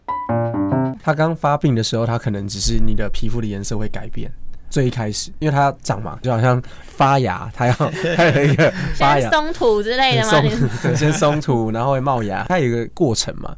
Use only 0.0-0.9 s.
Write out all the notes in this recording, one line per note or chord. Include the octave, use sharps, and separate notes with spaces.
B5
A#2
G2
C3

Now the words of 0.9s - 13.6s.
它刚发病的时候，它可能只是你的皮肤的颜色会改变。最一开始，因为它要长嘛，就好像发芽，它要它有一个发芽，先松土之类的吗？松你对，先松土，然后会冒芽， 它有一个过程嘛。